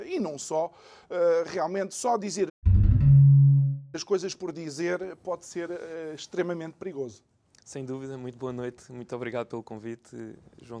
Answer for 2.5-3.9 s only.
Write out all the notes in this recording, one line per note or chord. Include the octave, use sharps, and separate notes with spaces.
F#2
G#2
A2
B2
C#3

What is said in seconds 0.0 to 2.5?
e não só, uh, realmente só dizer